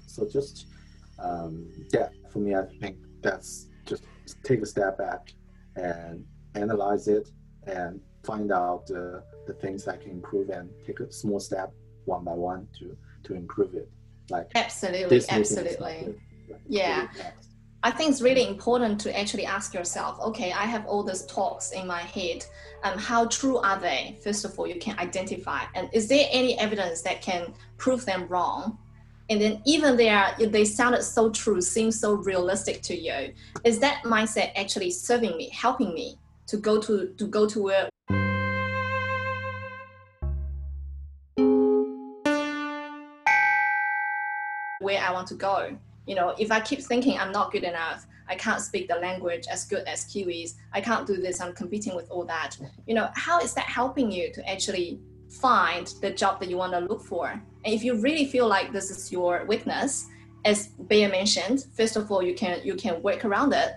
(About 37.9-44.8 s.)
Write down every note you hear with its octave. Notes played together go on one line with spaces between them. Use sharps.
G2 C5
C#2
C4 G#4
D4
G#5 A5 G6 B6 C#7 D7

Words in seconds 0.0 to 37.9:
So just um, yeah, for me, I think that's just take a step back and analyze it and find out uh, the things I can improve and take a small step one by one to to improve it. Like absolutely, absolutely, yeah. I think it's really important to actually ask yourself, okay, I have all these talks in my head. Um, how true are they? First of all, you can identify. And is there any evidence that can prove them wrong? And then even they are they sounded so true seem so realistic to you. Is that mindset actually serving me helping me to go to to go to where,